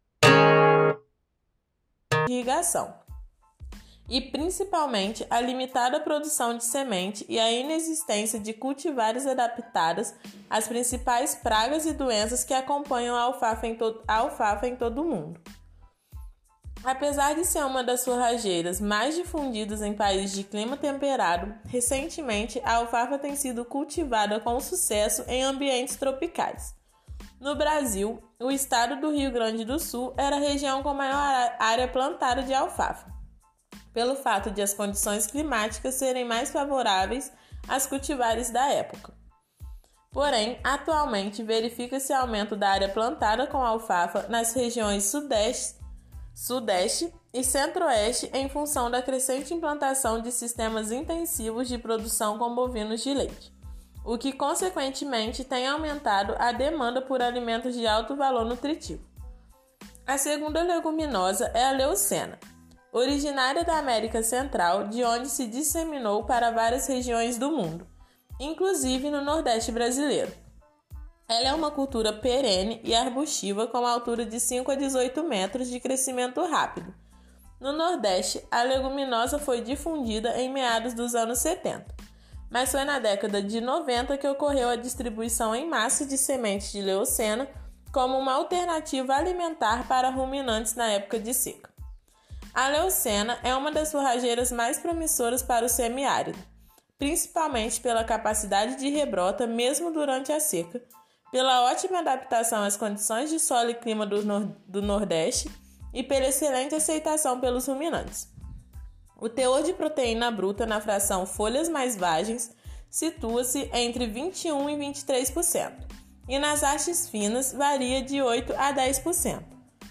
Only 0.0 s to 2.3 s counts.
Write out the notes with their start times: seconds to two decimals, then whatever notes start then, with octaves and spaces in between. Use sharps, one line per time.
0.23 D#3 G#3 C#4
2.12 D#3